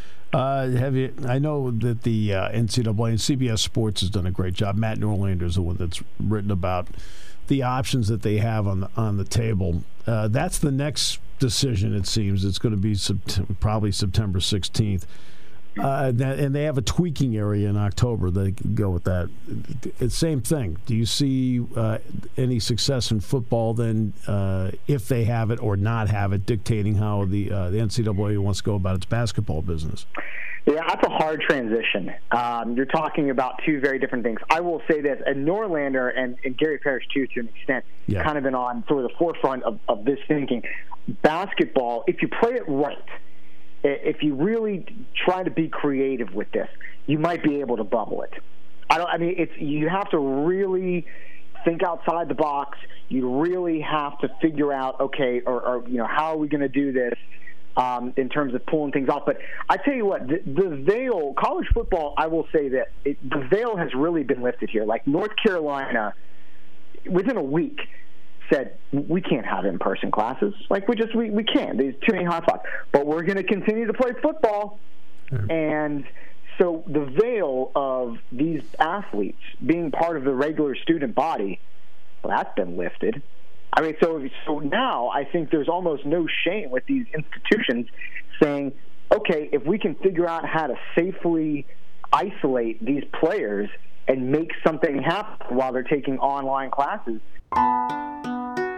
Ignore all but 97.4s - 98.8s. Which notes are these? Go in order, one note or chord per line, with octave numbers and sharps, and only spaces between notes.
C6
B3 A5 B5
D4
B3
F#4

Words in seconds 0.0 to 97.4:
Uh, have you? I know that the uh, NCAA and CBS Sports has done a great job. Matt Norlander is the one that's written about the options that they have on the on the table. Uh, that's the next decision. It seems it's going to be probably September 16th. Uh, and they have a tweaking area in October. They go with that. It's same thing. Do you see uh, any success in football then, uh, if they have it or not have it, dictating how the uh, the NCAA wants to go about its basketball business? Yeah, that's a hard transition. Um, you're talking about two very different things. I will say this, and Norlander and, and Gary Parrish too, to an extent, yeah. kind of been on sort of the forefront of, of this thinking. Basketball, if you play it right if you really try to be creative with this, you might be able to bubble it. I don't. I mean, it's you have to really think outside the box. You really have to figure out, okay, or, or you know, how are we going to do this um, in terms of pulling things off? But I tell you what, the, the veil, college football, I will say that it, the veil has really been lifted here. Like North Carolina, within a week, said we can't have in-person classes. Like we just we, we can't. There's too many hotspots. But we're going to continue to play football, mm-hmm. and so the veil of these athletes being part of the regular student body, well, that's been lifted. I mean, so so now I think there's almost no shame with these institutions saying, okay, if we can figure out how to safely isolate these players and make something happen while they're taking online classes,